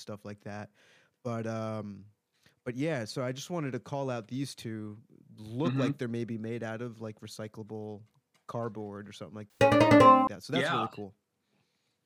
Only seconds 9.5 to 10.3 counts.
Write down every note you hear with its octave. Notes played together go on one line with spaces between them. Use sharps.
C#4
D4
D#4
D4
C4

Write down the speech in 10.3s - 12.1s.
that. So that's yeah. really cool.